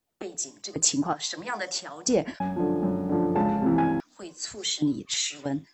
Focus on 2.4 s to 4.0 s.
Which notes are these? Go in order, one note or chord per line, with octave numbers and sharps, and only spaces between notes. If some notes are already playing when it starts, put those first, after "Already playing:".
Already playing: F#2 G#5
D3 F3
F#2
D3 F3
C#2 A5
C3 E3
G#5